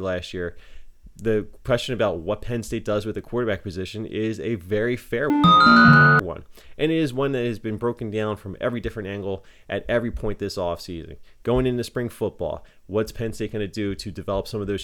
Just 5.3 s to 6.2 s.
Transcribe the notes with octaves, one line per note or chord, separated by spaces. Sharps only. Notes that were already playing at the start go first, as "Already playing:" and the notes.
Already playing: D4
F3 D#6
F6
A#3
F#6
D3
F#6